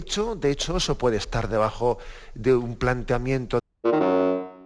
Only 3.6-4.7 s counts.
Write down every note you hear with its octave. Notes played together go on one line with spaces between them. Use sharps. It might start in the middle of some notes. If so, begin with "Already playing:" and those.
A#2
D#3
F#2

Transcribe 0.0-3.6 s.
hecho, de hecho, eso puede estar debajo de un planteamiento